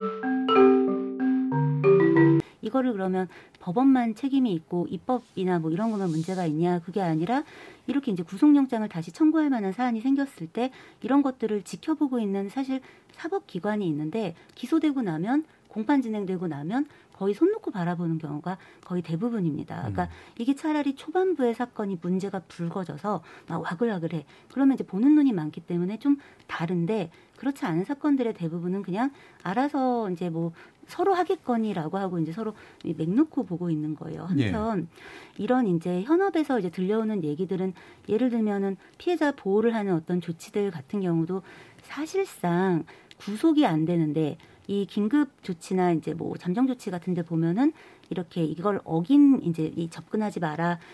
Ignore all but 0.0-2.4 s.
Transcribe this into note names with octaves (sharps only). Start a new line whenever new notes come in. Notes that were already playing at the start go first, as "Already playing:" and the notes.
Already playing: G3 A4
C4
A4
C4 G4
G3
C4
D3
F3 G4
E4
D3 E4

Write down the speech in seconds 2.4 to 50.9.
이거를 그러면 법원만 책임이 있고 입법이나 뭐 이런 거면 문제가 있냐 그게 아니라 이렇게 이제 구속영장을 다시 청 구할 만한 사안이 생겼을 때 이런 것들을 지켜보고 있는 사실 사법기관이 있는데 기소되고 나면 공판 진행되고 나면 거의 손 놓고 바라보는 경우가 거의 대부분입니다. 그러니까 음. 이게 차라리 초반부의 사건이 문제가 불거져서 막 와글와글해. 그러면 이제 보는 눈이 많기 때문에 좀 다른데 그렇지 않은 사건들의 대부분은 그냥 알아서 이제 뭐 서로 하겠거니라고 하고 이제 서로 맥놓고 보고 있는 거예요. 한편 예. 이런 이제 현업에서 이제 들려오는 얘기들은 예를 들면은 피해자 보호를 하는 어떤 조치들 같은 경우도 사실상 구속이 안 되는데 이 긴급 조치나 이제 뭐 잠정 조치 같은 데 보면은 이렇게 이걸 어긴 이제 이 접근하지 마라,